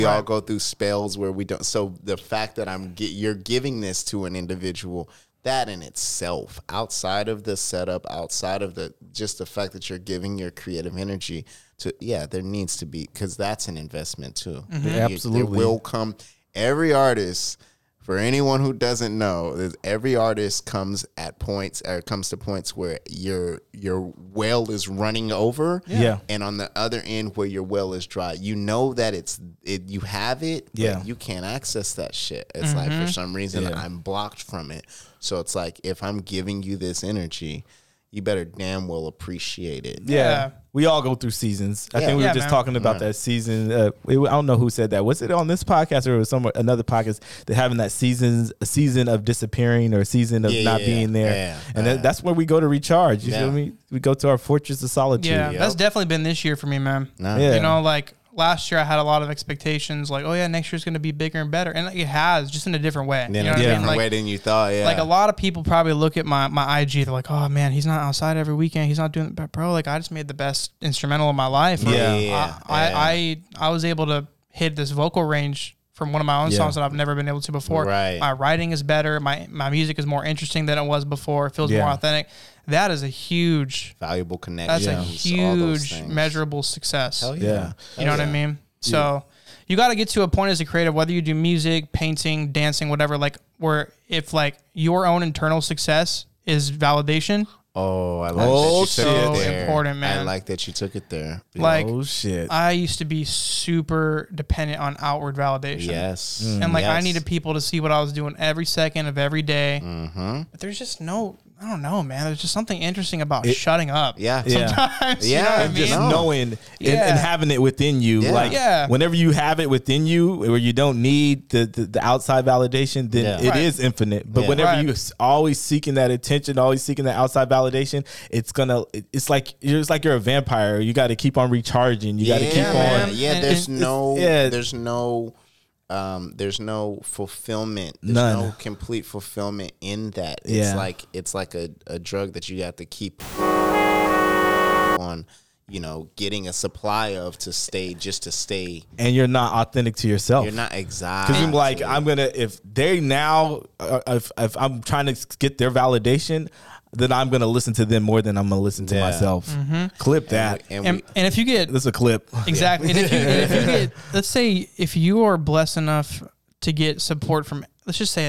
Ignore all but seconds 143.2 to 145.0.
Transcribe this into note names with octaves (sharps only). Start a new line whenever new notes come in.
G#2 D#3 F#3 F#4
G#4
F#4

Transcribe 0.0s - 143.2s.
all go through spells where we don't. So the fact that I'm gi- you're giving this to an individual. That in itself, outside of the setup, outside of the just the fact that you're giving your creative energy to, yeah, there needs to be because that's an investment too. Mm-hmm. You- Absolutely. there will come every artist for anyone who doesn't know there's- every artist comes at points or comes to points where your your well is running over Yeah. and on the other end where your well is dry you know that it's it, you have it but Yeah. you can't access that shit it's like for mm-hmm. some reason Yeah. i'm blocked from it so it's like if i'm giving you this energy you better damn well appreciate it Yeah. Yeah. We all go through seasons. I Yeah. think we Yeah, were just man. talking about that season. Uh, it- I don't know who said that. Was it on this podcast or was somewhere another podcast that having that seasons a season of disappearing or a season of Yeah, not yeah, being there, yeah, and yeah. that, that's where we go to recharge. You Yeah. feel me? We go to our fortress of solitude. yeah, Yep. that's definitely been this year for me, man. Nah. Yeah. You know, like last year I had a lot of expectations, like, oh yeah, next year's going to be bigger and better, and like, it has, just in a different way. in you know a what I different mean? Like, way than you thought yeah like a lot of people probably look at my my IG. They're like, "Oh man, he's not outside every weekend. He's not doing." But bro, like I just made the best instrumental of my life. Yeah. Yeah, I, yeah. I I was able to hit this vocal range from one of my own Yeah. songs that I've never been able to before. Right. My writing is better. My my music is more interesting than it was before. It feels Yeah. more authentic. That is a huge. valuable connection. That's connections a huge measurable success. Hell Yeah. You know what I mean? So you got to get to a point as a creative, whether you do music, painting, dancing, whatever, like where if like your own internal success is validation, Oh, I like Oh, that you took so it there. important, I like that you took it there. Like oh shit. I used to be super dependent on outward validation. yes, And like I needed people to see what I was doing every second of every day. Mm-hmm. But there's just no, I don't know, man. There's just something interesting about shutting up. Yeah, Yeah. Sometimes, you Yeah, know what I and mean? just No. knowing and, Yeah. and having it within you, Yeah. like Yeah. whenever you have it within you, where you don't need the, the, the outside validation, then Yeah. it is Right. infinite. But Yeah. whenever Right. you s- always seeking that attention, always seeking that outside validation, it's gonna. It's like you're it's like you're a vampire. You got to keep on recharging. You got to keep yeah, on. Yeah, there's and- no, yeah. there's no, um, there's no fulfillment. There's None. no complete fulfillment in that. It's Yeah. like it's like a, a drug that you have to keep